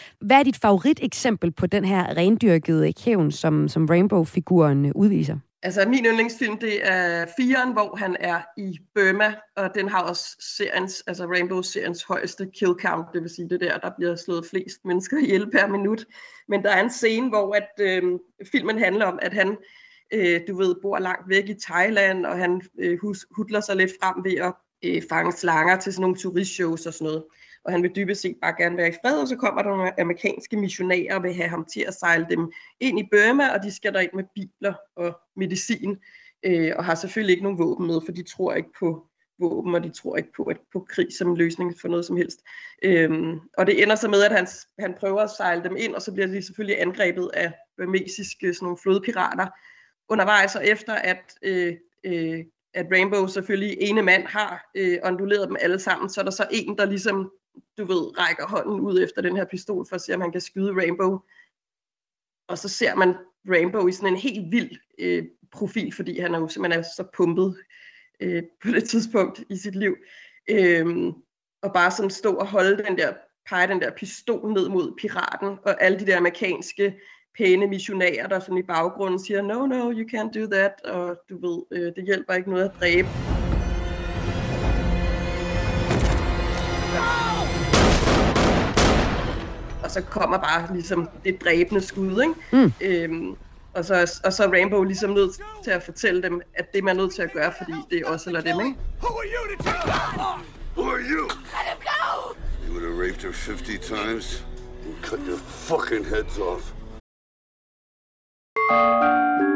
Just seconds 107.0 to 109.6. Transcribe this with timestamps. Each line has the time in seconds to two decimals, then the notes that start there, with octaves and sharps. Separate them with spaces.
108.56 A4 C#6 C7
108.69 A#3 D5 F5 G5 D#6
109.01 D4 F#5 F6 G6 D7
109.37 C#4 D4 G4 G#6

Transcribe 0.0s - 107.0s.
Hvad er dit favorit eksempel på den her rendyrkede hævn, som, som Rainbow-figuren øh, udviser? Altså, min yndlingsfilm, det er Firen, hvor han er i Burma, og den har også seriens, altså Rainbow-seriens højeste kill count, det vil sige det der, der bliver slået flest mennesker ihjel per minut. Men der er en scene, hvor at, øh, filmen handler om, at han, øh, du ved, bor langt væk i Thailand, og han øh, hudler sig lidt frem ved at øh, fange slanger til sådan nogle turistshows og sådan noget og han vil dybest set bare gerne være i fred, og så kommer der nogle amerikanske missionærer og vil have ham til at sejle dem ind i Burma, og de skal ind med biler og medicin, øh, og har selvfølgelig ikke nogen våben med, for de tror ikke på våben, og de tror ikke på, at, på krig som løsning for noget som helst. Øhm, og det ender så med, at han, han prøver at sejle dem ind, og så bliver de selvfølgelig angrebet af burmesiske sådan nogle flodpirater undervejs, og efter at, øh, øh, at Rainbow selvfølgelig ene mand har øh, onduleret dem alle sammen, så er der så en, der ligesom du ved, rækker hånden ud efter den her pistol, for at se, om han kan skyde Rainbow. Og så ser man Rainbow i sådan en helt vild øh, profil, fordi han er jo simpelthen er så pumpet øh, på det tidspunkt i sit liv. Øh, og bare sådan stå og holde den der, pege den der pistol ned mod piraten, og alle de der amerikanske pæne missionærer, der sådan i baggrunden siger, no, no, you can't do that, og du ved, øh, det hjælper ikke noget at dræbe. Og så kommer bare ligesom det dræbende skud, ikke? Mm. Øhm, og, så, og så er Rainbow ligesom nødt til at fortælle dem, at det man er nødt til at gøre, fordi det er også eller dem, ikke? Who are you to tell Who are you? Let him go! You would have raped her 50 times and cut your fucking heads off.